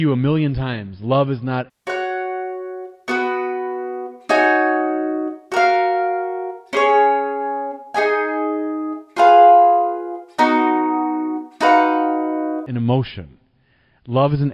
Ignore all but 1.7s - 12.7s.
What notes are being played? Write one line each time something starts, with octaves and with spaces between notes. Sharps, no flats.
F#4 C#5 F#5
B3 F#4 B4
D#4 F#4 C#5 G#5
F#4 A#4 F5
C#4 G#4 C#5
D#4 G#4 D#5 G#5
F4 G#4 B4 F5
B3 D#4 F#4
D#4 F#4 B4 F5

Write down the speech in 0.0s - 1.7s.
you a million times, love is not